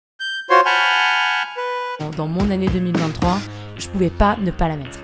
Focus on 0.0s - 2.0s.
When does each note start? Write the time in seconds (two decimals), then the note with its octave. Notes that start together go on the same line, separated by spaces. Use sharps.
0.20 G6
0.50 F4 F#4 C5 C#5 C6
0.66 F#5 G#5 A5 B5 F6 G6
1.57 B4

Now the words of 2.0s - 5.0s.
dans mon année 2023, je pouvais pas ne pas la mettre.